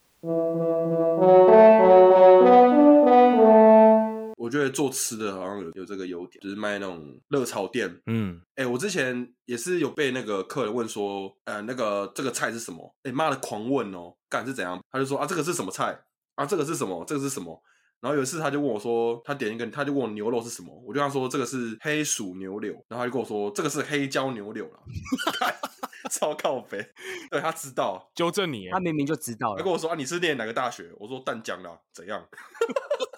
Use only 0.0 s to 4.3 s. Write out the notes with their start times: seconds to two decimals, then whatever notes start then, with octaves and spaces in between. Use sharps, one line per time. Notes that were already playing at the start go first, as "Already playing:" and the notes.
0.24 E3
0.55 E3
0.86 E3
1.17 F#3
1.48 A3
1.79 F#3
2.10 F#3
2.40 B3
2.72 D4
3.03 B3
3.34 A3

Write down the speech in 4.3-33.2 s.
我觉得做吃的好像有有这个优点，就是卖那种热炒店。嗯，哎、欸，我之前也是有被那个客人问说，呃，那个这个菜是什么？哎、欸，妈的，狂问哦，干是怎样？他就说啊，这个是什么菜？啊，这个是什么？这个是什么？然后有一次他就问我说，他点一个，他就问我牛肉是什么？我就跟他说这个是黑薯牛柳，然后他就跟我说这个是黑椒牛柳啦。超靠北，对他知道，纠正你，他明明就知道了。他跟我说啊，你是念哪个大学？我说淡江啦，怎样？